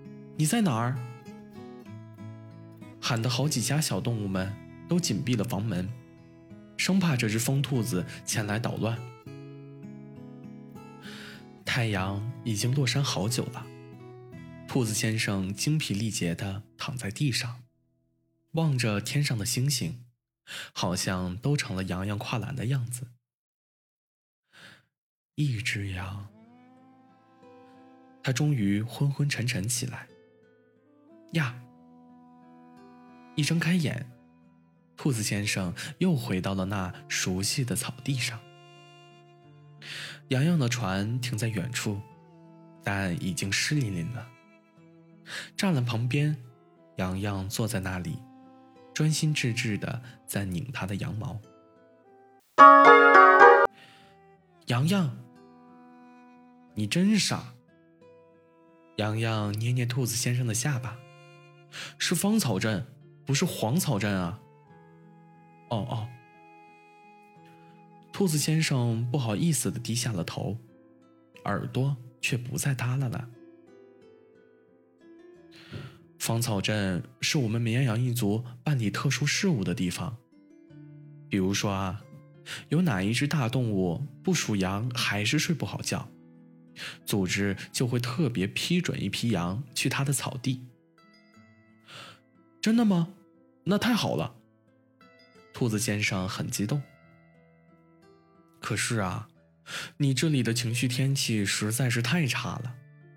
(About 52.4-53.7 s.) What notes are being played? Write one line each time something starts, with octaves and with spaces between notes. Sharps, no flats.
C#4 C#5 D#5
G#4 A#4 F5
F#4
G4 A#4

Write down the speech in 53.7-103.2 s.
洋洋，你真傻！洋洋捏捏兔子先生的下巴，是芳草镇，不是黄草镇啊！哦哦，兔子先生不好意思的低下了头。耳朵却不再耷拉了。芳草镇是我们绵羊一族办理特殊事务的地方。比如说啊，有哪一只大动物不属羊，还是睡不好觉，组织就会特别批准一批羊去它的草地。真的吗？那太好了！兔子先生很激动。可是啊。你这里的情绪天气实在是太差了，